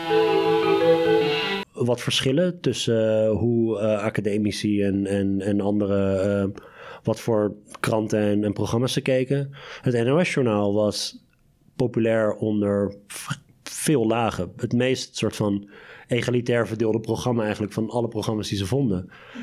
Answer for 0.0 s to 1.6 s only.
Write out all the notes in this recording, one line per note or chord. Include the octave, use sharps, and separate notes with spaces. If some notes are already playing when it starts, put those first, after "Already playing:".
Already playing: E3
A4
G4
A4
G4
B4
A4
D3
E3
G3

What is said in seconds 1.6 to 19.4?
wat verschillen tussen uh, hoe uh, academici en, en, en andere, uh, wat voor kranten en, programma's ze keken. Het NOS-journaal was populair onder veel lagen. Het meest soort van egalitair verdeelde programma eigenlijk van alle programma's die ze vonden.